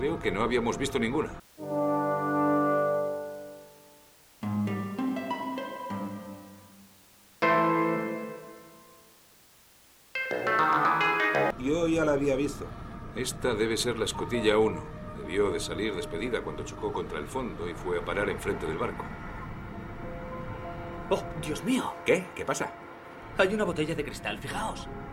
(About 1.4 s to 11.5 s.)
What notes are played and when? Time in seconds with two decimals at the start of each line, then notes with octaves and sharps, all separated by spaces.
1.61 G2 D3 D4
4.43 G#2
4.67 G3
4.98 C4
5.16 E5
5.31 B5
5.58 C5
5.90 G2
7.42 E3 A3 C5
10.15 C5
10.31 B1
10.47 A3
10.59 D#3
10.73 D3
10.85 E3
11.01 G#4
11.20 D#4
11.35 C#2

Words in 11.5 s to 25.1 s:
Yo ya la había visto. Esta debe ser la escotilla 1. Debió de salir despedida cuando chocó contra el fondo y fue a parar enfrente del barco. ¡Oh, Dios mío! ¿Qué? ¿Qué pasa? Hay una botella de cristal, fijaos.